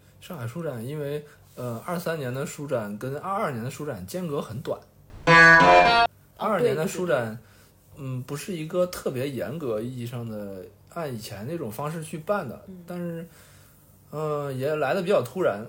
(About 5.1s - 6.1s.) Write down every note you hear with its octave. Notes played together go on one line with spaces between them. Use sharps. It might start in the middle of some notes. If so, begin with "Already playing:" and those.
E3
F2
A#3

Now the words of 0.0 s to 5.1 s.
上海书展因为呃二三年的书展跟二二年的书展间隔很短，